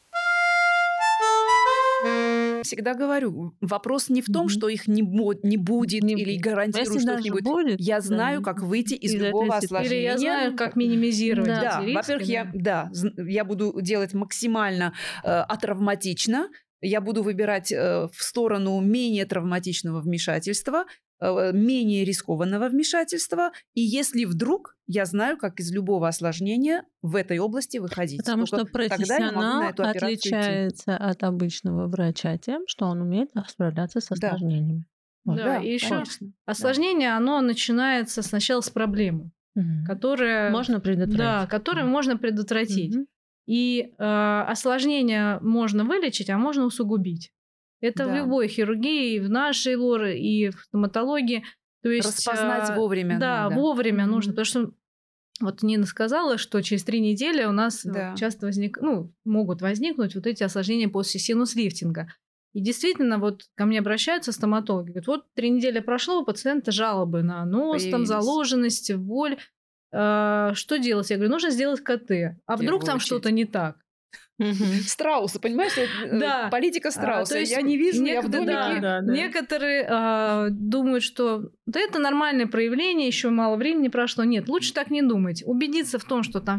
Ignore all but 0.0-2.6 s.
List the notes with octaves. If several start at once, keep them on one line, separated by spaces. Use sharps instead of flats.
F5
A5
A4
B5
C5
A#3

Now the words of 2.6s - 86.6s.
всегда говорю, вопрос не в том, mm-hmm. что их не, не будет не или гарантирую, Если что их не будет. будет. Я знаю, да. как выйти из, из любого осложнения. Или я знаю, как минимизировать. Да, да. во-первых, я, да, я буду делать максимально э, атравматично, я буду выбирать э, в сторону менее травматичного вмешательства, менее рискованного вмешательства. И если вдруг я знаю, как из любого осложнения в этой области выходить. Потому Только что профессионал отличается идти. от обычного врача тем, что он умеет справляться с осложнениями. Да, вот. да и еще осложнение, да. оно начинается сначала с проблемы, угу. которая можно предотвратить. Да, которую угу. можно предотвратить. Угу. И э, осложнение можно вылечить, а можно усугубить. Это да. в любой хирургии, и в нашей лоре, и в стоматологии. То есть, Распознать а, вовремя. Да, надо. вовремя mm-hmm. нужно, потому что вот Нина сказала, что через три недели у нас да. часто возник, ну, могут возникнуть вот эти осложнения после синус-лифтинга. И действительно, вот ко мне обращаются стоматологи, говорят, вот три недели прошло, у пациента жалобы на нос, Появились. там заложенность, боль. Э, что делать? Я говорю, нужно сделать КТ. А вдруг там что-то не так? Страуса, понимаешь? Э, да. Политика Страуса. А, есть я не вижу, я в домике. Да, да, да. Некоторые а, думают, что да это нормальное проявление, еще мало времени прошло. Нет, лучше так не думать. Убедиться в том, что там